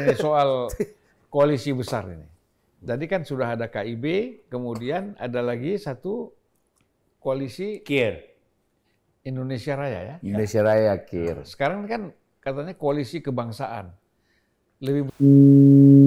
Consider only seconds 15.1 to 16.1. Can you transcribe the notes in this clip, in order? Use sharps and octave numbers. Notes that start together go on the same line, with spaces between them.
C#3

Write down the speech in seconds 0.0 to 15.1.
ini soal koalisi besar ini. Jadi kan sudah ada KIB, kemudian ada lagi satu koalisi kir. Indonesia Raya ya. Indonesia Raya kir. Sekarang kan katanya koalisi kebangsaan. Lebih